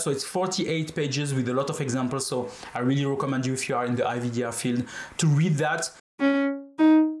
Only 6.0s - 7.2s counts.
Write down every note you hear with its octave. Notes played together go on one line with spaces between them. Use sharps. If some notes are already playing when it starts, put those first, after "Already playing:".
C#4
D#4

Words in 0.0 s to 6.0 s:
So it's 48 pages with a lot of examples. So I really recommend you if you are in the IVDR field to read that.